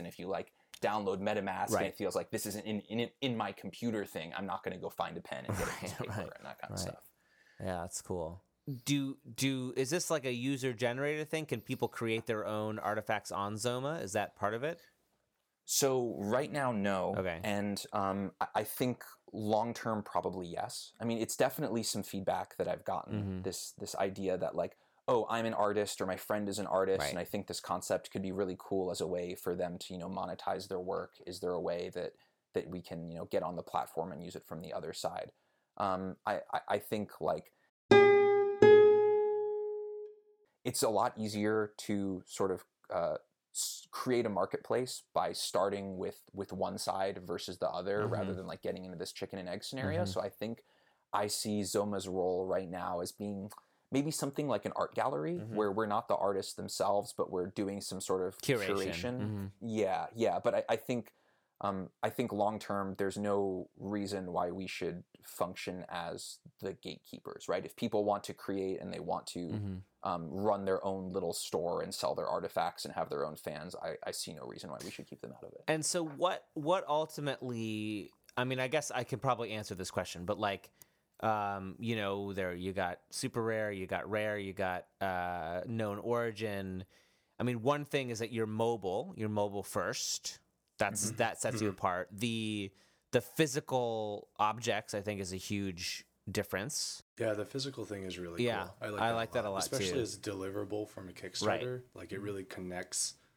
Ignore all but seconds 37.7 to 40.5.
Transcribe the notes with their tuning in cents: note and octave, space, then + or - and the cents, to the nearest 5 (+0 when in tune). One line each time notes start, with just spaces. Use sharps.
G#4 -45
G#4 +20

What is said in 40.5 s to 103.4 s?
it's a lot easier to sort of uh, create a marketplace by starting with with one side versus the other rather than like getting into this chicken and egg scenario so i think i see zoma's role right now as being maybe something like an art gallery where we're not the artists themselves but we're doing some sort of Curation. curation, yeah yeah but i, I think um, I think long term, there's no reason why we should function as the gatekeepers, right? If people want to create and they want to um, run their own little store and sell their artifacts and have their own fans, I, I see no reason why we should keep them out of it. And so what what ultimately I mean, I guess I can probably answer this question, but like um, you know, there you got super rare, you got rare, you got uh, known origin. I mean, one thing is that you're mobile, you're mobile first. That's that sets you apart. The the physical objects I think is a huge difference. Yeah, the physical thing is really Yeah, cool. I like that a lot, especially too. as deliverable from a Kickstarter. Like it really connects.